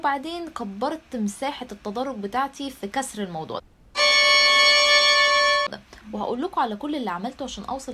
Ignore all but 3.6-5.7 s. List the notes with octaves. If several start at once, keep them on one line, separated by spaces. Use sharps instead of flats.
D5 C#6